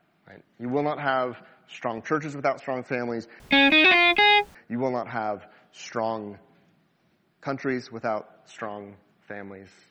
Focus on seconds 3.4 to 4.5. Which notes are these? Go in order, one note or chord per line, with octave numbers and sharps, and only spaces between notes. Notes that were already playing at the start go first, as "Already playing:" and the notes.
C#4
D#4
F#4
F4
G#4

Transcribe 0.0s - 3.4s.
right? You will not have strong churches without strong families.